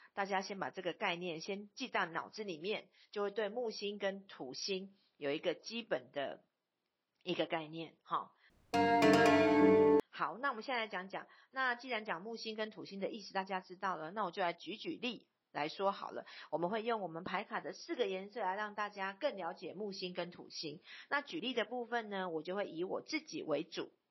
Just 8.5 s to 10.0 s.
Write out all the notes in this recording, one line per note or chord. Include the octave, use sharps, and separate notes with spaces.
G2 A#3
D#3 G3 A3 D4 A4
A#3
G2 A3
D#3 G3 D4 A4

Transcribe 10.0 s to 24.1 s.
好，那我们现在来讲讲。那既然讲木星跟土星的意思，大家知道了，那我就来举举例来说好了。我们会用我们牌卡的四个颜色来让大家更了解木星跟土星。那举例的部分呢，我就会以我自己为主。